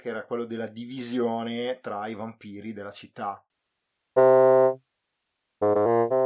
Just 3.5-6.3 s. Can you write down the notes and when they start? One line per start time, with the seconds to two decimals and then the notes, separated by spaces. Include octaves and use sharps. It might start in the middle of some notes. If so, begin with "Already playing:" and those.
4.16 C3
5.62 G#2
5.75 G#2
5.86 A#2
6.10 C3